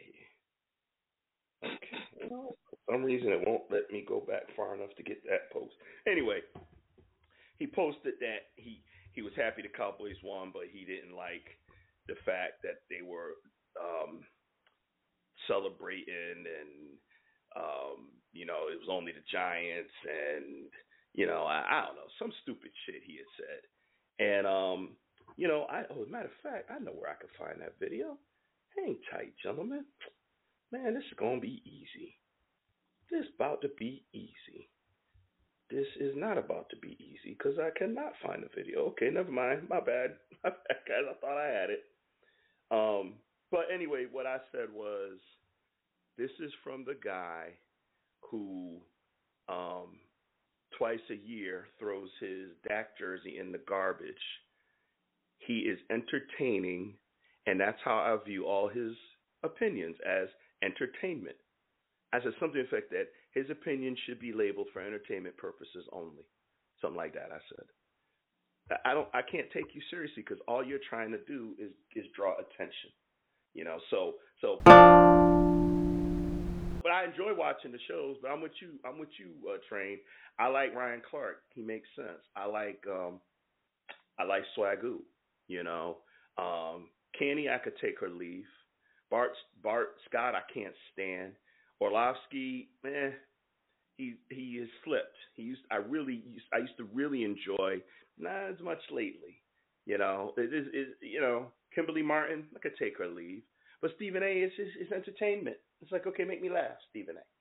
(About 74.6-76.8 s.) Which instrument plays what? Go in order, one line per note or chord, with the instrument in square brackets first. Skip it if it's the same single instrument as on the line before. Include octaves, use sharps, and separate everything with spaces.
[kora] F3 D4